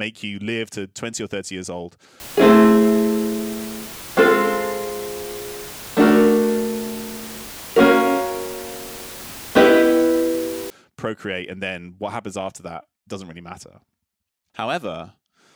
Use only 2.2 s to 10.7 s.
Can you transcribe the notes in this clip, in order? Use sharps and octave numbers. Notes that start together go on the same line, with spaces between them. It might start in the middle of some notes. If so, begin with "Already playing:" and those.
A3 C4 E4 G#4
G#3 C4 F4 A4
A3 D4 F#4 A#4
A#3 C#4 F#4 A#4
B3 E4 G4 B4 D#5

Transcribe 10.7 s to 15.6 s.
procreate, and then what happens after that doesn't really matter. However,